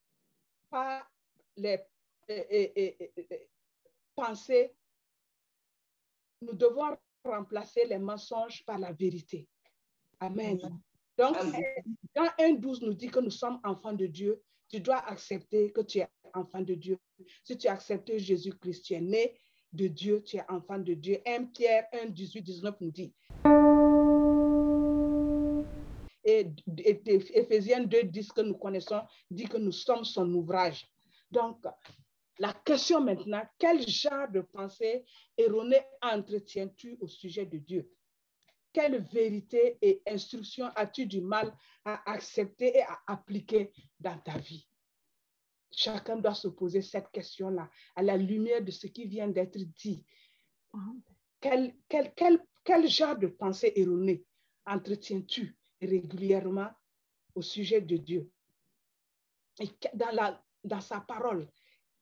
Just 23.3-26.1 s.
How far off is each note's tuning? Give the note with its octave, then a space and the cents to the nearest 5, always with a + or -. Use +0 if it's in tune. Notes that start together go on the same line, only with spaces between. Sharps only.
D4 +0 D5 +20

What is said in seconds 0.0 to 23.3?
par les pensées. Nous devons remplacer les mensonges par la vérité. Amen. Donc, quand 1.12 nous dit que nous sommes enfants de Dieu, tu dois accepter que tu es enfant de Dieu. Si tu acceptes Jésus-Christ, tu es né de Dieu, tu es enfant de Dieu. 1 Pierre 1, 18, 19 nous dit,